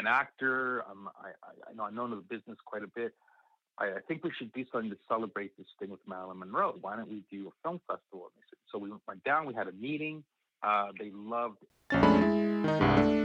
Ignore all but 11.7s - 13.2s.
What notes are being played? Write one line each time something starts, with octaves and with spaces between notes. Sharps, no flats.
A#1 C#4 A6
F2 G#3 A3 C#4 D4 B5
G#3 E4
D#3 D#4
C2 G2 G#3
A3 D4 A4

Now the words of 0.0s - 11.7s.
an actor. I'm, I, I, I know I know the business quite a bit. I, I think we should do something to celebrate this thing with Marilyn Monroe. Why don't we do a film festival?" And they said, so we went down. We had a meeting. Uh, they loved